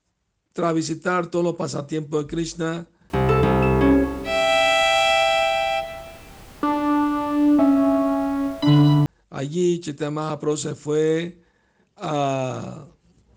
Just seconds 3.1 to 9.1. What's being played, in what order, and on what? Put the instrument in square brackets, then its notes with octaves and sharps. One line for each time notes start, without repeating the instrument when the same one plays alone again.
[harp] C2
A4
C2
E7
C#4
[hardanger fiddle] E5 G5
[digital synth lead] D4
[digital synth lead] C#4 [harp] E5
[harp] D3 D4 [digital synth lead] B5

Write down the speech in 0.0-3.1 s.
tras visitar todos los pasatiempos de Krishna,